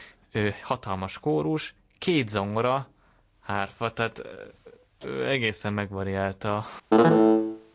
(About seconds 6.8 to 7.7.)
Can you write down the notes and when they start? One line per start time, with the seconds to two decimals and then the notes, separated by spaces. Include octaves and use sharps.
6.92 A2
6.98 A#2
7.04 E3
7.11 A2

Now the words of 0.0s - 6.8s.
hatalmas kórus, két zongora, hárfa, tehát egészen megvariálta